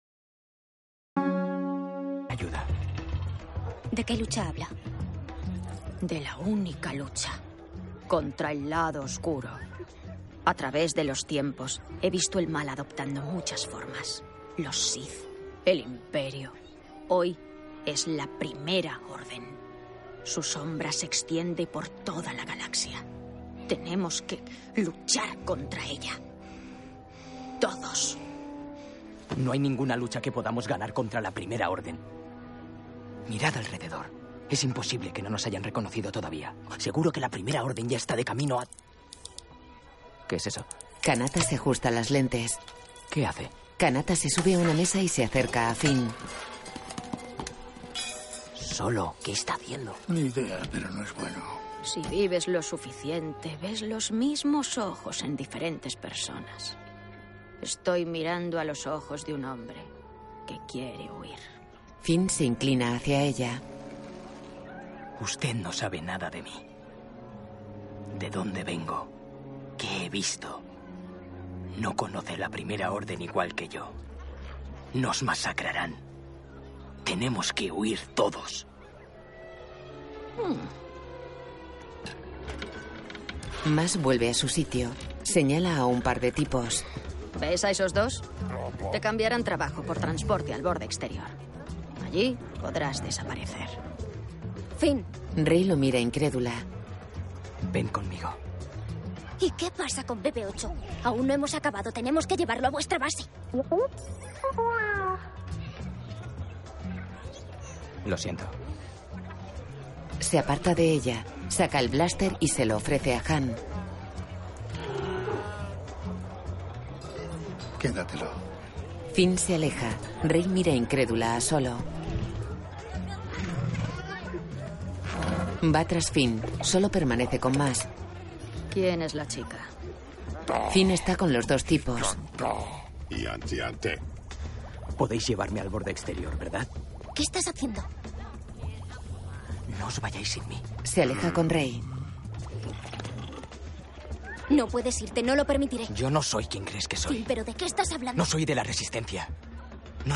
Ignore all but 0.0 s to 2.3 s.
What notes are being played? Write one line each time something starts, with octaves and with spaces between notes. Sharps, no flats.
F#3 C#4